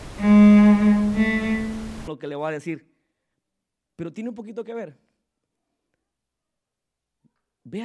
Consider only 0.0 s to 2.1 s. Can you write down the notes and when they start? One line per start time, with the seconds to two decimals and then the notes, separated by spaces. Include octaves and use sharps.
0.20 G#3
1.13 A3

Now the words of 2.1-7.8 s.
lo que le voy a decir. Pero tiene un poquito que ver. Ve